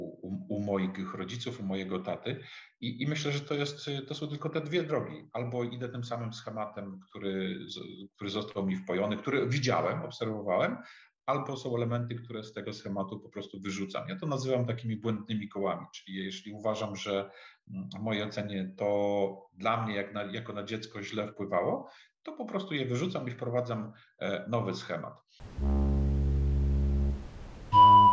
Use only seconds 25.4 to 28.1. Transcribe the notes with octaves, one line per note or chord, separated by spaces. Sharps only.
C#2
G#2 B5